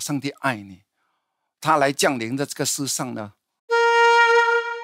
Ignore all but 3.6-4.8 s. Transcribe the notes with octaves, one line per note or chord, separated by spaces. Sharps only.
A#4